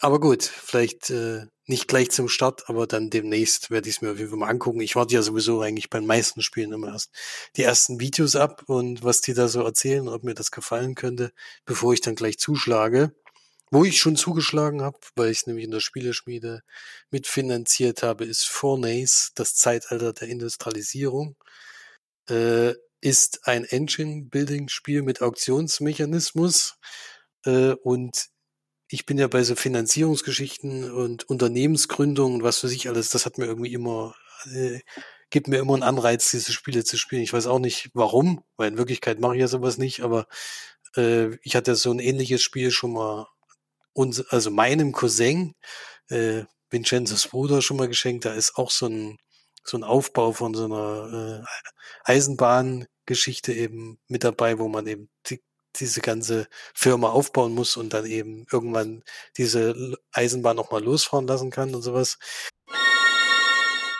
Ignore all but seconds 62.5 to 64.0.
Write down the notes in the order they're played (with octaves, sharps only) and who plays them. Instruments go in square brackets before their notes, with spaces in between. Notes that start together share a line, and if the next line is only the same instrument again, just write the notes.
[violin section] C#6 F6 A#6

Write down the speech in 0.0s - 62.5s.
Aber gut, vielleicht äh, nicht gleich zum Start, aber dann demnächst werde ich es mir auf jeden Fall mal angucken. Ich warte ja sowieso eigentlich bei den meisten Spielen immer erst die ersten Videos ab und was die da so erzählen, ob mir das gefallen könnte, bevor ich dann gleich zuschlage. Wo ich schon zugeschlagen habe, weil ich nämlich in der Spieleschmiede mitfinanziert habe, ist Fornace, das Zeitalter der Industrialisierung. Äh, ist ein Engine-Building-Spiel mit Auktionsmechanismus äh, und ich bin ja bei so Finanzierungsgeschichten und Unternehmensgründung und was für sich alles, das hat mir irgendwie immer, äh, gibt mir immer einen Anreiz, diese Spiele zu spielen. Ich weiß auch nicht warum, weil in Wirklichkeit mache ich ja sowas nicht, aber äh, ich hatte so ein ähnliches Spiel schon mal uns, also meinem Cousin, äh, Vincenzos Bruder schon mal geschenkt. Da ist auch so ein, so ein Aufbau von so einer äh, Eisenbahngeschichte eben mit dabei, wo man eben diese ganze Firma aufbauen muss und dann eben irgendwann diese Eisenbahn auch losfahren lassen kann und sowas.